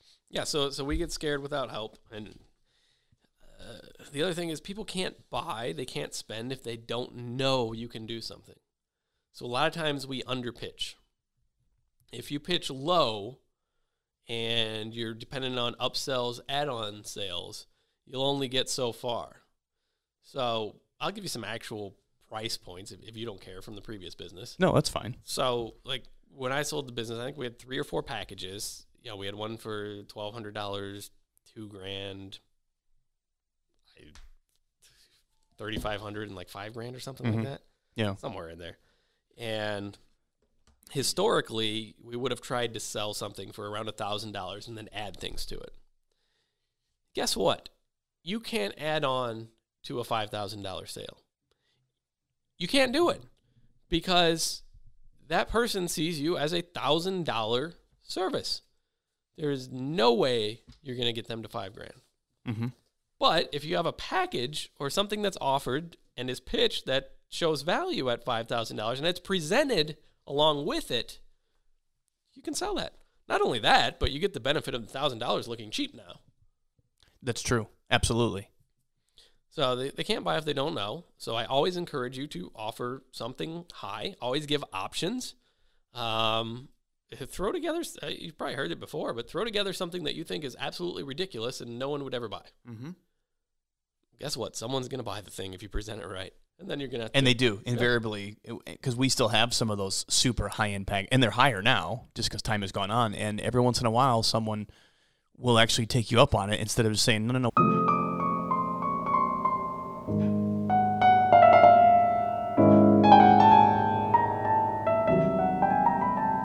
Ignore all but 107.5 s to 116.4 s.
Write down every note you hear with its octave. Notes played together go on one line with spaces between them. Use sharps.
C3 F3 A3 D#6
D6
C#6
C6
C#6
C#6
C6
C6
G#2 D#3 G#3
F#5
F#5
F5
E5
F5
F5
G#2 D#3 G#3 C#4 E4
G#5
G5
F#5
A5
G#5
A#5
A5
E5
C2 C3 D#3 F#3 E5
F#5
G5
G#5
A#5
B5
A5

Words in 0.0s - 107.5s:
Yeah, so so we get scared without help, and uh, the other thing is people can't buy, they can't spend if they don't know you can do something. So a lot of times we underpitch. If you pitch low and you're dependent on upsells, add-on sales, you'll only get so far. So I'll give you some actual price points if, if you don't care from the previous business. No, that's fine. So like when I sold the business, I think we had three or four packages. You know, we had one for twelve hundred dollars, two grand, thirty five hundred, and like five grand or something like mm-hmm. that. Yeah. somewhere in there. And historically, we would have tried to sell something for around a thousand dollars and then add things to it. Guess what? You can't add on to a five thousand dollar sale. You can't do it because that person sees you as a thousand dollar service. There is no way you're going to get them to five grand. Mhm. But if you have a package or something that's offered and is pitched that shows value at five thousand dollars and it's presented along with it, you can sell that. Not only that, but you get the benefit of the thousand dollars looking cheap now. That's true. Absolutely. So they, they can't buy if they don't know. So I always encourage you to offer something high. Always give options. Um, throw together. uh, You've probably heard it before, but throw together something that you think is absolutely ridiculous and no one would ever buy. Mm-hmm. Guess what? Someone's going to buy the thing if you present it right, and then you're going to. And they do invariably because we still have some of those super high end pack, and they're higher now just because time has gone on. And every once in a while, someone will actually take you up on it instead of just saying, "No, no, no.